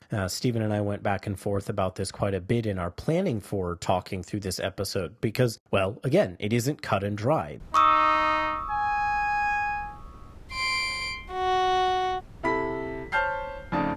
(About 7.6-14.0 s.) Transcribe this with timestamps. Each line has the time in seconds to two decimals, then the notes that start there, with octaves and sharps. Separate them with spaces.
7.74 D#4 C#6 D#6 E6
8.70 G#5
10.52 C6 D7
11.32 F#4
12.43 C3 E4 A4 B5 B6
13.12 C5 C#5 A5 F6 G6 C7
13.72 F2 C#3 A3 D#4 D5 A5